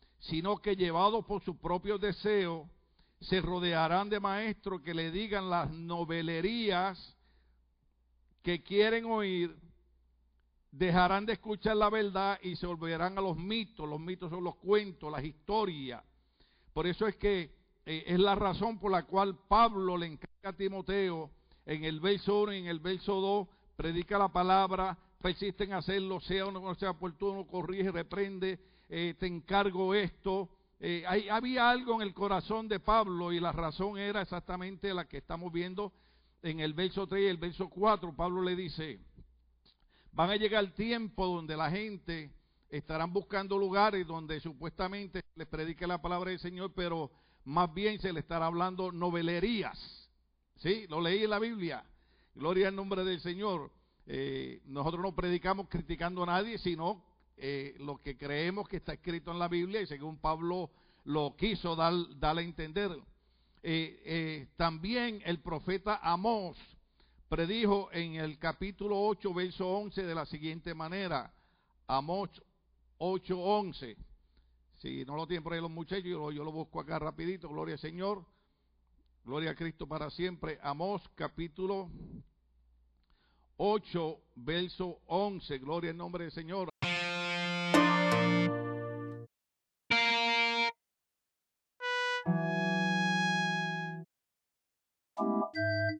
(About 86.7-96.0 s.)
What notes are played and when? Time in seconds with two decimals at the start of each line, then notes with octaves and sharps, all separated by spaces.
86.84 F3
87.74 D4 D#4 A#4 C5
88.12 A#2
89.91 A#4 F5
91.83 B4
92.26 E3 F#3 G#5
95.19 G#3 A3 B3 C#4 E4 G4
95.55 G#2 E5 G6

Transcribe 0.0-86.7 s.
sino que llevados por sus propios deseos, se rodearán de maestros que le digan las novelerías que quieren oír, dejarán de escuchar la verdad y se volverán a los mitos. Los mitos son los cuentos, las historias. Por eso es que eh, es la razón por la cual Pablo le encarga a Timoteo en el verso 1 y en el verso 2, predica la palabra, persiste en hacerlo, sea o no sea oportuno, corrige, reprende, eh, te encargo esto eh, había algo en el corazón de Pablo y la razón era exactamente la que estamos viendo en el verso 3 y el verso 4. Pablo le dice, van a llegar tiempo donde la gente estarán buscando lugares donde supuestamente les predique la palabra del Señor, pero más bien se le estará hablando novelerías. ¿Sí? Lo leí en la Biblia. Gloria al nombre del Señor. Eh, nosotros no predicamos criticando a nadie, sino eh, lo que creemos que está escrito en la Biblia y según Pablo lo quiso dar, a entender. Eh, eh, también el profeta Amós predijo en el capítulo 8, verso 11 de la siguiente manera. Amós 8, 11. Si no lo tienen por ahí los muchachos, yo, yo lo busco acá rapidito. Gloria al Señor. Gloria a Cristo para siempre. Amós capítulo 8, verso 11. Gloria al nombre del Señor.